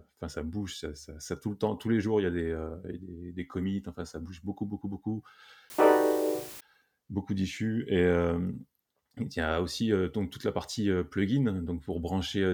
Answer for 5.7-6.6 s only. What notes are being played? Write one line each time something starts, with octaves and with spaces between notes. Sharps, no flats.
D#4 F#4 G4 A4 B4 D5